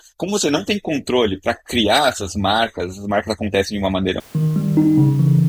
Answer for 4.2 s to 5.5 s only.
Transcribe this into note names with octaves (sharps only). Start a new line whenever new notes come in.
D#3
G3
D#4
C#3
E3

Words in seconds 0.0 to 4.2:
Como você não tem controle para criar essas marcas, as marcas acontecem de uma maneira,